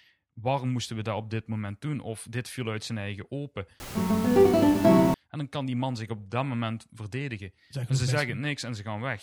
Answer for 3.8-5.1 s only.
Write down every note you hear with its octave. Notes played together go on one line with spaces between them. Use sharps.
F#2 F#3 A3
A3
B3
G4
F#4
E4
D4
D4
D2 C3 F#3 E4